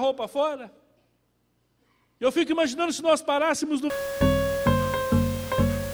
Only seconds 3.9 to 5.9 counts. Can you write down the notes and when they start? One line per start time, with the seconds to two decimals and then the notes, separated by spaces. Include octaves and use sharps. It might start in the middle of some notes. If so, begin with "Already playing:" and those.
Already playing: C#5
4.21 G#1 F#2 D#3 G3 C4 C#5
4.66 G1 F#2 D3 G3 A#3 C5
4.94 C5
5.12 G1 F#2 D3 G3 A#3
5.52 C5
5.58 G1 F#2 D3 G3 A#3 C#5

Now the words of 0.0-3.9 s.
roupa fora? Eu fico imaginando se nós parássemos no